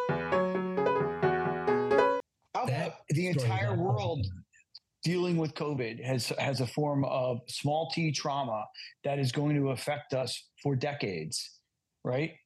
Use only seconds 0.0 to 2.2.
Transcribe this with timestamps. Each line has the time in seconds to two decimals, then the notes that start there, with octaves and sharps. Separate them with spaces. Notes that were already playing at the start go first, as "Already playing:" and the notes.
Already playing: B4
0.09 E2
0.32 F#3 C#5
0.55 F#3
0.77 C#3 G#4
0.86 B4
0.95 E2 G#4
1.23 E2 F#4
1.45 E2
1.67 B2 G#4
1.91 C#4 G#4
1.98 B4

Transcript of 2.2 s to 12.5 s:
How about the entire world dealing with COVID has has a form of small t trauma that is going to affect us for decades, right?